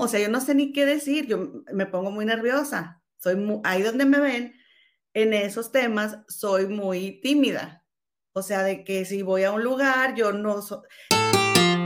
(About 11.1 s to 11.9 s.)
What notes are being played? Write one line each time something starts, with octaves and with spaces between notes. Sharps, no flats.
A2 A4
G4
F3 F4